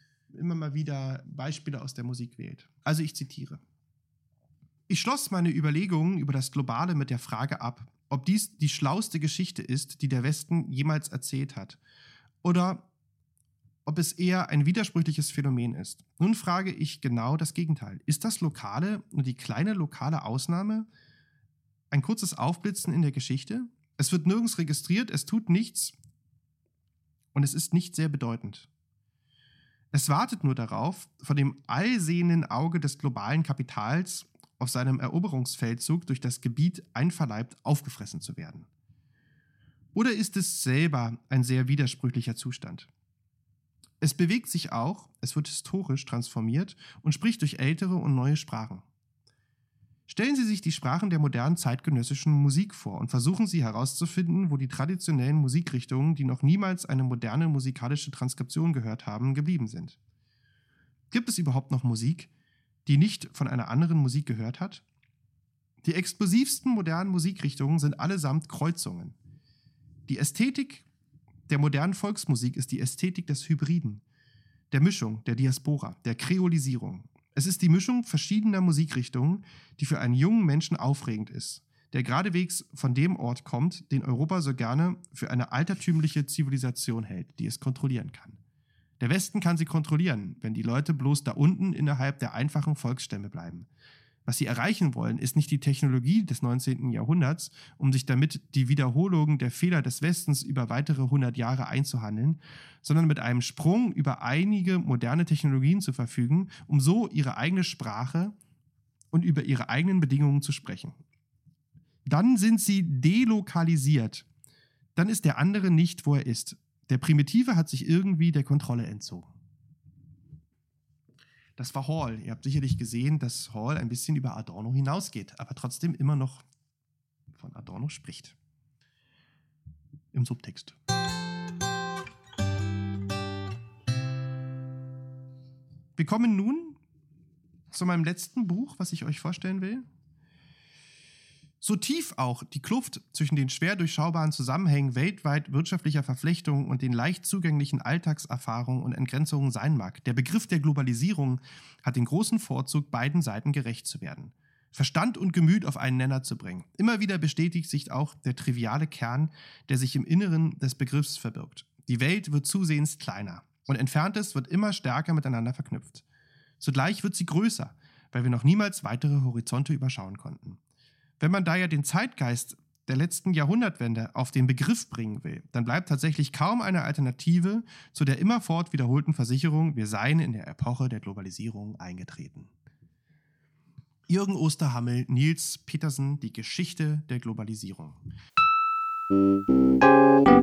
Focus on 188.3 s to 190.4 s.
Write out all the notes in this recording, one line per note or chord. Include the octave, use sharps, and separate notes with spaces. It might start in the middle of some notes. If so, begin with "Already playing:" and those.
E6
G2
C2
C#3 G4 C5 G#5
F#1 B3 G4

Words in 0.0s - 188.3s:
immer mal wieder Beispiele aus der Musik wählt. Also ich zitiere. Ich schloss meine Überlegungen über das Globale mit der Frage ab, ob dies die schlauste Geschichte ist, die der Westen jemals erzählt hat, oder ob es eher ein widersprüchliches Phänomen ist. Nun frage ich genau das Gegenteil. Ist das Lokale nur die kleine lokale Ausnahme? Ein kurzes Aufblitzen in der Geschichte? Es wird nirgends registriert, es tut nichts, und es ist nicht sehr bedeutend. Es wartet nur darauf, von dem allsehenden Auge des globalen Kapitals auf seinem Eroberungsfeldzug durch das Gebiet einverleibt aufgefressen zu werden. Oder ist es selber ein sehr widersprüchlicher Zustand? Es bewegt sich auch, es wird historisch transformiert und spricht durch ältere und neue Sprachen. Stellen Sie sich die Sprachen der modernen zeitgenössischen Musik vor und versuchen Sie herauszufinden, wo die traditionellen Musikrichtungen, die noch niemals eine moderne musikalische Transkription gehört haben, geblieben sind. Gibt es überhaupt noch Musik, die nicht von einer anderen Musik gehört hat? Die explosivsten modernen Musikrichtungen sind allesamt Kreuzungen. Die Ästhetik der modernen Volksmusik ist die Ästhetik des Hybriden, der Mischung, der Diaspora, der Kreolisierung. Es ist die Mischung verschiedener Musikrichtungen, die für einen jungen Menschen aufregend ist, der geradewegs von dem Ort kommt, den Europa so gerne für eine altertümliche Zivilisation hält, die es kontrollieren kann. Der Westen kann sie kontrollieren, wenn die Leute bloß da unten innerhalb der einfachen Volksstämme bleiben. Was sie erreichen wollen, ist nicht die Technologie des 19. Jahrhunderts, um sich damit die Wiederholungen der Fehler des Westens über weitere 100 Jahre einzuhandeln, sondern mit einem Sprung über einige moderne Technologien zu verfügen, um so ihre eigene Sprache und über ihre eigenen Bedingungen zu sprechen. Dann sind sie delokalisiert. Dann ist der andere nicht, wo er ist. Der Primitive hat sich irgendwie der Kontrolle entzogen. Das war Hall. Ihr habt sicherlich gesehen, dass Hall ein bisschen über Adorno hinausgeht, aber trotzdem immer noch von Adorno spricht. Im Subtext. Wir kommen nun zu meinem letzten Buch, was ich euch vorstellen will. So tief auch die Kluft zwischen den schwer durchschaubaren Zusammenhängen weltweit wirtschaftlicher Verflechtungen und den leicht zugänglichen Alltagserfahrungen und Entgrenzungen sein mag, der Begriff der Globalisierung hat den großen Vorzug, beiden Seiten gerecht zu werden. Verstand und Gemüt auf einen Nenner zu bringen. Immer wieder bestätigt sich auch der triviale Kern, der sich im Inneren des Begriffs verbirgt. Die Welt wird zusehends kleiner und Entferntes wird immer stärker miteinander verknüpft. Zugleich wird sie größer, weil wir noch niemals weitere Horizonte überschauen konnten. Wenn man daher den Zeitgeist der letzten Jahrhundertwende auf den Begriff bringen will, dann bleibt tatsächlich kaum eine Alternative zu der immerfort wiederholten Versicherung, wir seien in der Epoche der Globalisierung eingetreten. Jürgen Osterhammel, Nils Petersen, Die Geschichte der Globalisierung.